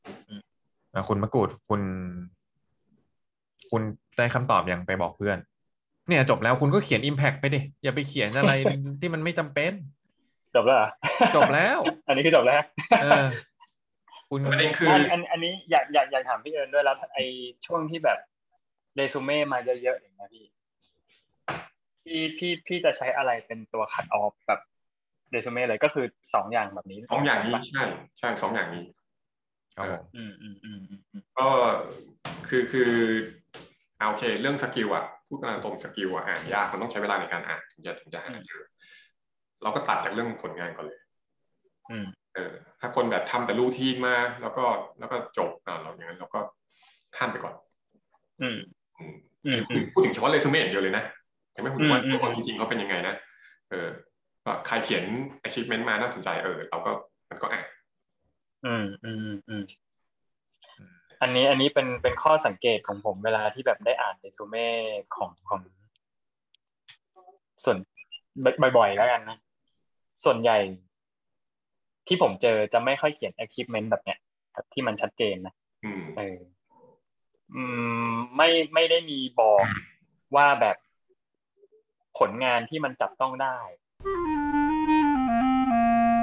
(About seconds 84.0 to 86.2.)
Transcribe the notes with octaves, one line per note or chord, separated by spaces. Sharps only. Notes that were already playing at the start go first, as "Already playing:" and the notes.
G4
F4
D#4
D4
D4
D#4
D#4
D4
C4
A#3
C4
C4
A#3